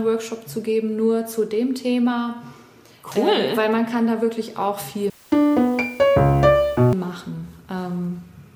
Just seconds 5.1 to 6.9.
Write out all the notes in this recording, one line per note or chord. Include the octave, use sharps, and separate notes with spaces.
D4
B3
D7
C#5
C#2
D5
B2